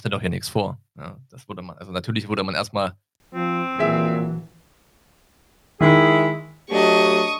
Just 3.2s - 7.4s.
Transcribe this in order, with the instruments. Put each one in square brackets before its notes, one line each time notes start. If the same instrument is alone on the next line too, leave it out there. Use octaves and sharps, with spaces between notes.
[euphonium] F3 [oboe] C4
[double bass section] A#1 E3 F#3 [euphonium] A#2 [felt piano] G#4 E5
[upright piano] D#3 [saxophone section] G#3 E4 G#4
[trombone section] F#3 A3 G4 [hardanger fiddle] D4 D#5 [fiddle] C#6 D#6